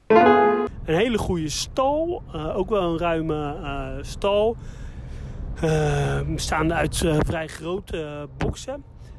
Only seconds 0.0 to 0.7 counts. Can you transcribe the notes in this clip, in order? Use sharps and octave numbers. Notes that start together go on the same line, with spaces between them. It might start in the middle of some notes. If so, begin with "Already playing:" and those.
A3
F4
B3
G#4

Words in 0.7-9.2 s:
een hele goede stal, ook wel een ruime stal. Bestaande uit uh, vrij grote uh, boksen.